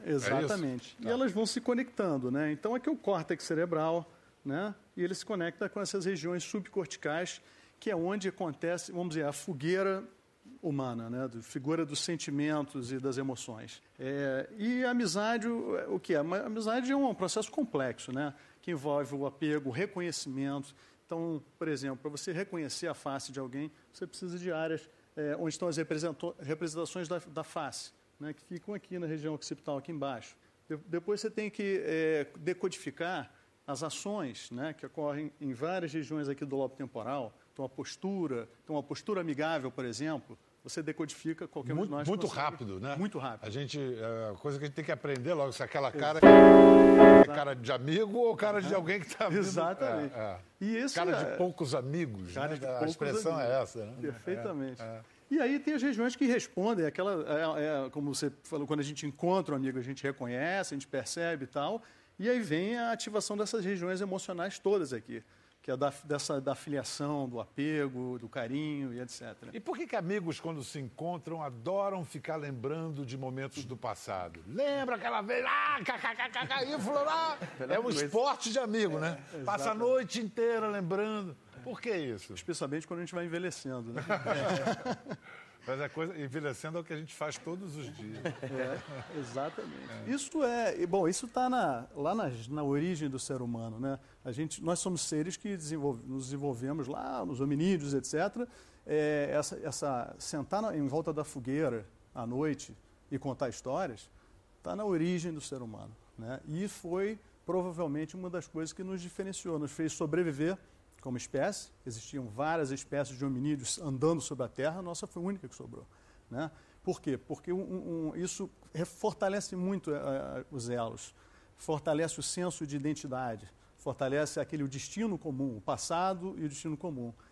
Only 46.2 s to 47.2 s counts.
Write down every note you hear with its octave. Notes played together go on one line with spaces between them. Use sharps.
G3 C#4 E4 G#4
G3 C#4 E4 G#4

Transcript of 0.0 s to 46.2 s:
É, exatamente. É e tá. elas vão se conectando, né? Então aqui é o córtex cerebral, né? E ele se conecta com essas regiões subcorticais, que é onde acontece, vamos dizer, a fogueira humana, né? Figura dos sentimentos e das emoções. É, e a amizade, o que é? A amizade é um processo complexo, né? Que envolve o apego, o reconhecimento. Então, por exemplo, para você reconhecer a face de alguém, você precisa de áreas é, onde estão as representações da, da face, né? Que ficam aqui na região occipital, aqui embaixo. De, depois você tem que é, decodificar as ações né, que ocorrem em várias regiões aqui do lobo temporal, então a postura, então uma postura amigável, por exemplo, você decodifica qualquer muito, um de nós. Muito rápido, né? Muito rápido. A gente, é a coisa que a gente tem que aprender logo, se aquela cara